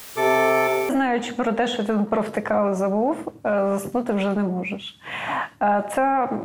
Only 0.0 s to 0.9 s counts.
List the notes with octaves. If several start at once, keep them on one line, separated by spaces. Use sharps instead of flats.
C3 A4 D6